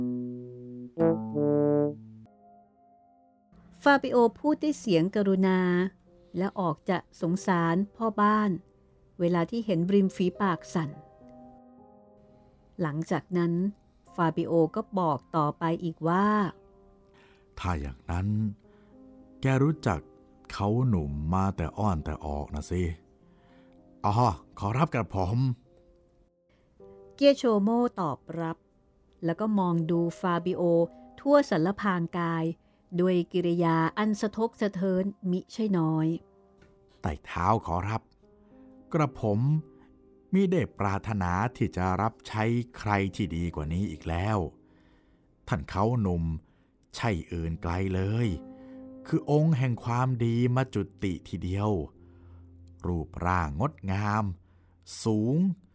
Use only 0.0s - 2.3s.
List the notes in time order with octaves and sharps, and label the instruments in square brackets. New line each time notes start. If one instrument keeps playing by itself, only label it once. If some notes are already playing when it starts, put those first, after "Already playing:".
Already playing: [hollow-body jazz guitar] B2
[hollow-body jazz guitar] A2 [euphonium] E3
[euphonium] D3